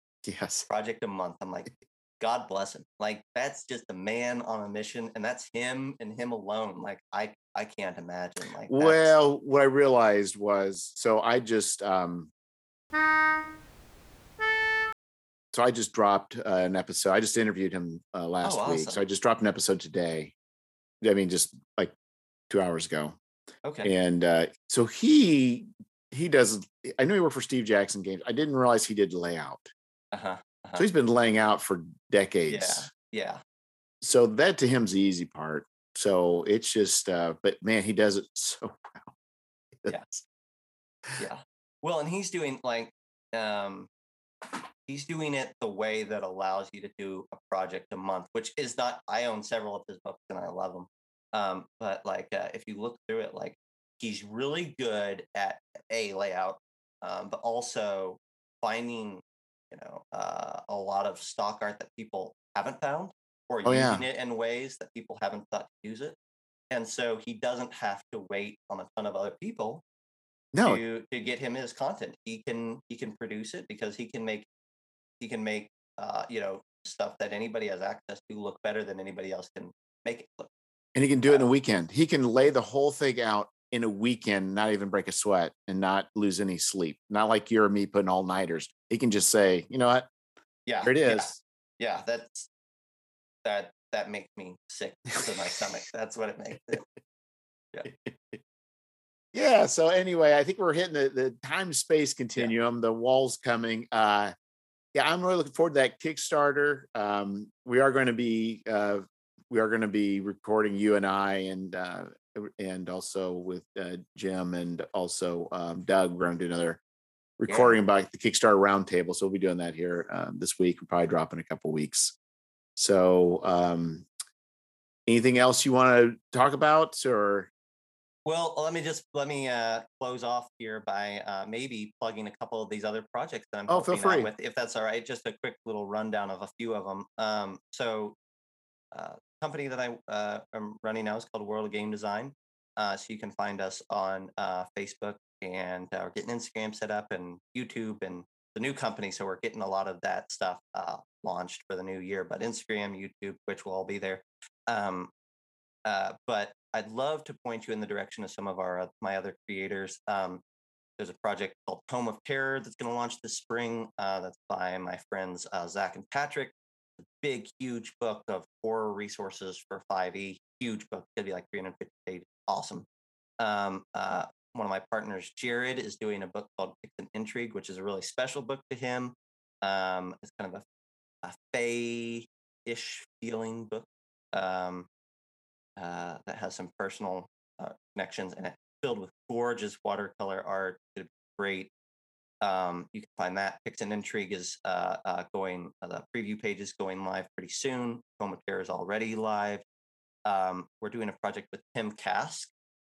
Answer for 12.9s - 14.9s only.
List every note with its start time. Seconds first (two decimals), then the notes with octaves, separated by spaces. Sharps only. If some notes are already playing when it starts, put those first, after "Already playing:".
12.93 D#4
14.40 A4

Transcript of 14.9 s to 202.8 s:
so I just dropped uh, an episode. I just interviewed him uh, last oh, awesome. week. So I just dropped an episode today. I mean, just like two hours ago. Okay. And uh, so he he does. I knew he worked for Steve Jackson Games. I didn't realize he did layout. Uh-huh, uh-huh. So he's been laying out for decades. Yeah. Yeah. So that to him's the easy part. So it's just, uh, but man, he does it so well. Yes. Yeah. Well, and he's doing like um he's doing it the way that allows you to do a project a month, which is not. I own several of his books and I love them. Um, but like, uh, if you look through it, like he's really good at a layout, um, but also finding, you know, uh, a lot of stock art that people haven't found or oh, using yeah. it in ways that people haven't thought to use it. And so he doesn't have to wait on a ton of other people no. to to get him his content. He can he can produce it because he can make he can make uh, you know stuff that anybody has access to look better than anybody else can make it look. And he can do it in a weekend. He can lay the whole thing out in a weekend, not even break a sweat and not lose any sleep. Not like you or me putting all nighters. He can just say, you know what? Yeah. Here it is. Yeah. yeah that's that that makes me sick to my stomach. That's what it makes it. Yeah. yeah. So anyway, I think we're hitting the, the time space continuum. Yeah. The wall's coming. Uh yeah, I'm really looking forward to that Kickstarter. Um, we are going to be uh, we are going to be recording you and I and uh, and also with uh, Jim and also um, Doug. We're going to do another recording about the Kickstarter roundtable. So we'll be doing that here uh, this week. We'll probably drop in a couple weeks. So, um, anything else you want to talk about, or? Well, let me just let me uh, close off here by uh, maybe plugging a couple of these other projects that I'm oh, feel free. with, if that's all right. Just a quick little rundown of a few of them. Um, so, uh, company that I uh, am running now is called World of Game Design. Uh, so you can find us on uh, Facebook and uh, we're getting Instagram set up and YouTube and the new company. So we're getting a lot of that stuff uh, launched for the new year. But Instagram, YouTube, which will all be there. Um, uh, but I'd love to point you in the direction of some of our my other creators. Um, there's a project called Home of Terror that's going to launch this spring. Uh, that's by my friends uh, Zach and Patrick. Big, huge book of horror resources for 5e. Huge book. It's to be like 350 pages. Awesome. Um, uh, one of my partners, Jared, is doing a book called Picks and Intrigue, which is a really special book to him. Um, it's kind of a, a fae-ish feeling book um, uh, that has some personal uh, connections and it's filled with gorgeous watercolor art. It's great. Um, you can find that. Picks and Intrigue is uh, uh going, uh, the preview page is going live pretty soon. Home Care is already live. Um, we're doing a project with Tim Kask.